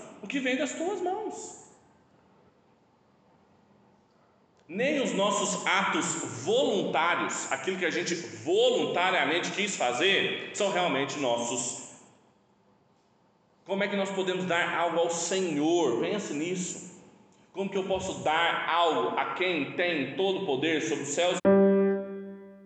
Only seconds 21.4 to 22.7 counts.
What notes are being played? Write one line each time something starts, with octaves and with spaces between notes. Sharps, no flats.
G3